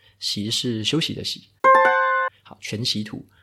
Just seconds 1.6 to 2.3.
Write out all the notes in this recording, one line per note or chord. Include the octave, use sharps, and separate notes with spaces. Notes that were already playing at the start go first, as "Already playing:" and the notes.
C5
A5
F#5